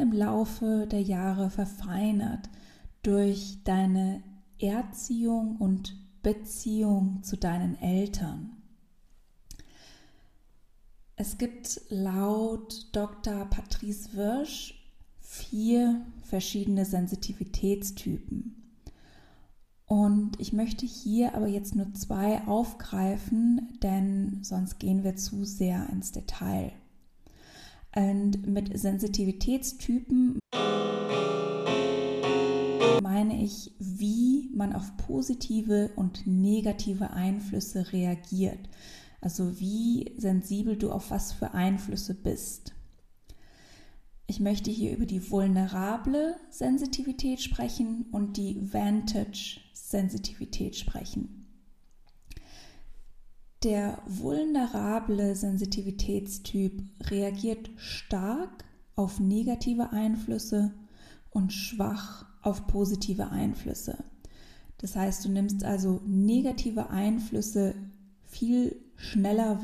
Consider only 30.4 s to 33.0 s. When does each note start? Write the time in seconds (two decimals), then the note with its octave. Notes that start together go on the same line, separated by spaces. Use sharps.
30.53 G#2 E3 G3 B3
31.09 C#3 E3 G3
31.66 F2 C#3 F3 A3
32.23 F2 C#3 F#3
32.80 C3 D#3 G3 A#3 D4